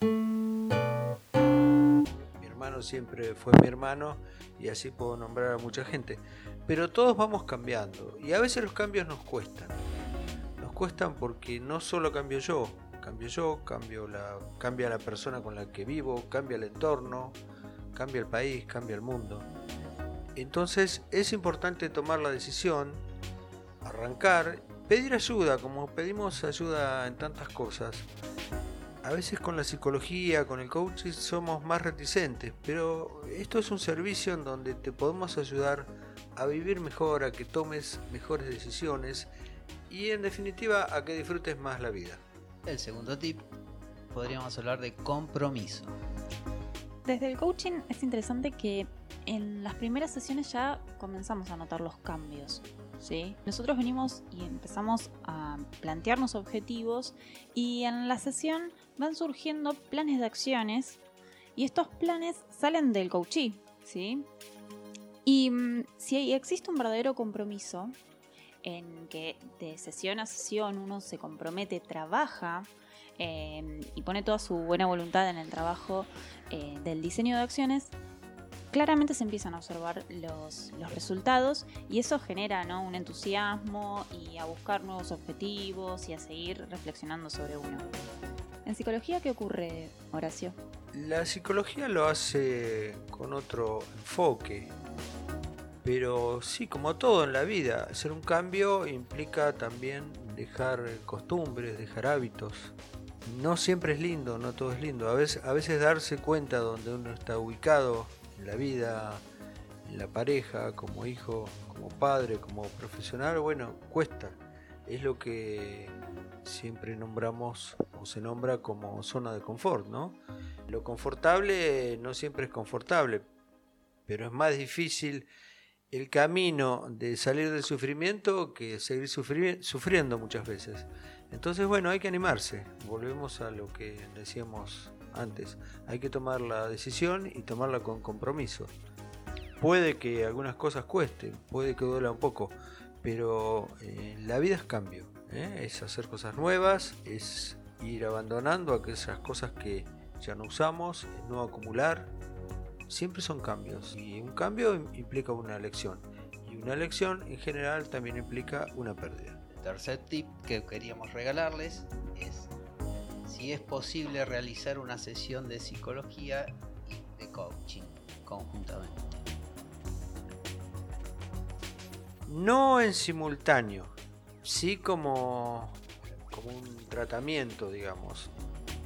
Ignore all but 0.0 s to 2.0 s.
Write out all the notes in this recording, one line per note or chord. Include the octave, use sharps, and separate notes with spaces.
A3
B2 B4 D5
C3 D4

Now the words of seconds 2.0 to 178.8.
mi hermano siempre fue mi hermano y así puedo nombrar a mucha gente. Pero todos vamos cambiando y a veces los cambios nos cuestan. Nos cuestan porque no solo cambio yo, cambio yo, cambio la, cambia la persona con la que vivo, cambia el entorno, cambia el país, cambia el mundo. Entonces es importante tomar la decisión, arrancar, pedir ayuda, como pedimos ayuda en tantas cosas. A veces con la psicología, con el coaching somos más reticentes, pero esto es un servicio en donde te podemos ayudar a vivir mejor, a que tomes mejores decisiones y en definitiva a que disfrutes más la vida. El segundo tip podríamos hablar de compromiso. Desde el coaching es interesante que en las primeras sesiones ya comenzamos a notar los cambios. ¿sí? Nosotros venimos y empezamos a plantearnos objetivos y en la sesión van surgiendo planes de acciones y estos planes salen del coaching. ¿sí? Y mm, si existe un verdadero compromiso en que de sesión a sesión uno se compromete, trabaja eh, y pone toda su buena voluntad en el trabajo eh, del diseño de acciones, claramente se empiezan a observar los, los resultados y eso genera ¿no? un entusiasmo y a buscar nuevos objetivos y a seguir reflexionando sobre uno. ¿En psicología qué ocurre, Horacio? La psicología lo hace con otro enfoque, pero sí, como todo en la vida, hacer un cambio implica también dejar costumbres, dejar hábitos. No siempre es lindo, no todo es lindo. A veces, a veces darse cuenta donde uno está ubicado en la vida, en la pareja, como hijo, como padre, como profesional, bueno, cuesta. Es lo que siempre nombramos o se nombra como zona de confort, ¿no? Lo confortable no siempre es confortable, pero es más difícil el camino de salir del sufrimiento que seguir sufriendo muchas veces. Entonces, bueno, hay que animarse. Volvemos a lo que decíamos antes. Hay que tomar la decisión y tomarla con compromiso. Puede que algunas cosas cuesten, puede que duela un poco, pero eh, la vida es cambio. ¿eh? Es hacer cosas nuevas, es ir abandonando aquellas cosas que ya no usamos, no acumular, siempre son cambios y un cambio implica una elección y una elección en general también implica una pérdida. El tercer tip que queríamos regalarles es si es posible realizar una sesión de psicología y de coaching conjuntamente. No en simultáneo, sí como, como un tratamiento, digamos.